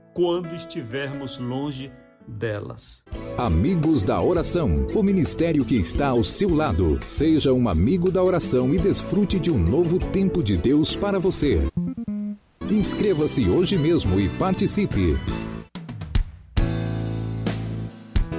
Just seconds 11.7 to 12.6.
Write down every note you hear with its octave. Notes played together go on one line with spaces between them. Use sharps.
F3
C4
A#3
G#3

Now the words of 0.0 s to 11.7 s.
quando estivermos longe delas. Amigos da Oração, o ministério que está ao seu lado. Seja um amigo da oração e desfrute de um novo tempo de Deus para você.